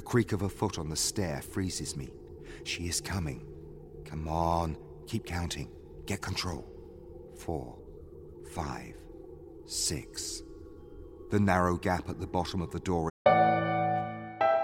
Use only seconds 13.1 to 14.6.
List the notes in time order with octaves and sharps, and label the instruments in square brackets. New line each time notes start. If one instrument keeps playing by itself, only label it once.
[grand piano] A2 E3 D5 F#5
E5 G5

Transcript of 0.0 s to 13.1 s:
creak of a foot on the stair freezes me. She is coming. Come on, keep counting. Get control. Four, five, six. The narrow gap at the bottom of the door